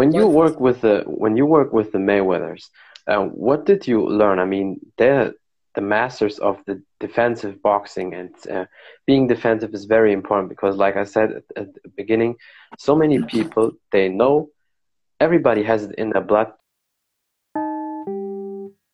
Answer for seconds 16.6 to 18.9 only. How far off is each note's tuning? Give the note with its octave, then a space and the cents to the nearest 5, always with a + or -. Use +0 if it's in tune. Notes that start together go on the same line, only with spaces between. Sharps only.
D#4 +0 A5 -25
G#3 -40 G4 +0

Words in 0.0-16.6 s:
when you work with the when you work with the Mayweathers, uh, what did you learn? I mean, they're the masters of the defensive boxing, and uh, being defensive is very important because, like I said at, at, the beginning, so many people they know everybody has it in their blood